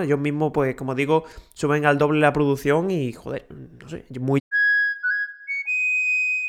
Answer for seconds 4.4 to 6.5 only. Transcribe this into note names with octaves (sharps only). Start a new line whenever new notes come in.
G#6
F#6
G#6
C#7
D#7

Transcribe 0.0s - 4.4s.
Ellos mismos, pues como digo, suben al doble la producción y, joder, no sé, muy